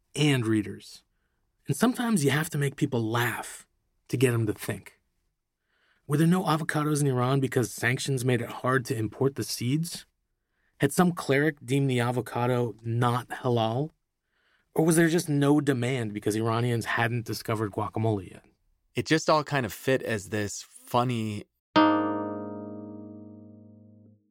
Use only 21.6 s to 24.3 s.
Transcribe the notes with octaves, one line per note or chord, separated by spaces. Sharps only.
G#2 A#3 D4 D#4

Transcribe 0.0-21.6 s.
and readers. And sometimes you have to make people laugh to get them to think. Were there no avocados in Iran because sanctions made it hard to import the seeds? Had some cleric deemed the avocado not halal? Or was there just no demand because Iranians hadn't discovered guacamole yet? It just all kind of fit as this funny,